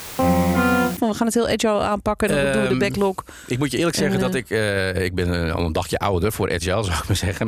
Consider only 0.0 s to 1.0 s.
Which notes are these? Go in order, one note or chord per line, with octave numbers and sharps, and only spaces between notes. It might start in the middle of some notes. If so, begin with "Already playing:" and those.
F2 F#3 C4
B3 F4